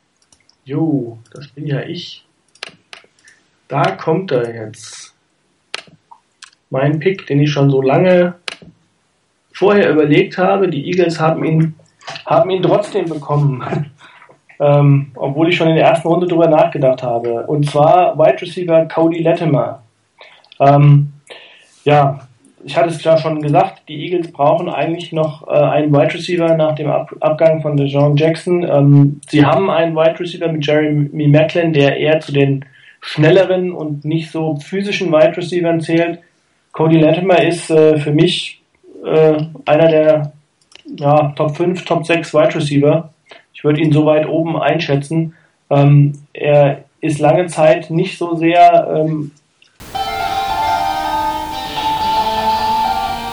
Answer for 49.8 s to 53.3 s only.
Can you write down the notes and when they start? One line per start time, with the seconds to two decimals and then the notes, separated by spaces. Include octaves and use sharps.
49.95 A4 G5
50.07 F5
50.19 G5
50.27 D#4
50.31 F4 G5
50.50 A5
50.58 D4 F5
50.67 D#4 G5
51.04 A5
51.52 C4
51.65 D3
51.76 D#3 A5
51.97 G3 A5
52.13 A3 A5
52.37 A5
52.49 A#3
52.59 A5
52.85 G5
53.03 G5